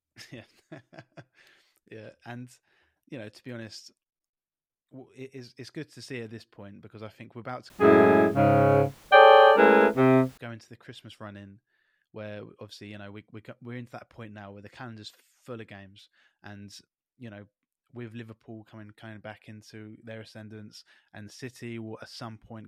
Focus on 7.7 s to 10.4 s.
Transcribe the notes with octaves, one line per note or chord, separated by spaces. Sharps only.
F#2 A2 G#3 E4 G#4
G#2 C#3
G#4 A4 C#5 D5 G5
G#3 A3 C#4 E4 A#4 B4
C3